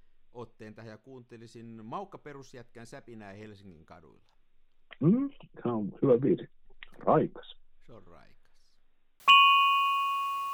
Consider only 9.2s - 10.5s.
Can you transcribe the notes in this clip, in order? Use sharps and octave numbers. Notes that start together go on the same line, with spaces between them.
C#6 D#7 F7 F#7